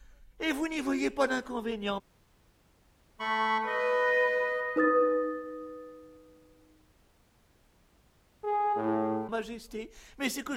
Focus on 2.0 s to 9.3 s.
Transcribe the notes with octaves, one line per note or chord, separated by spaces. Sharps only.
A3 B5 C#6
B4 D#5
D#4 B4 D#6 A6
G#4
A2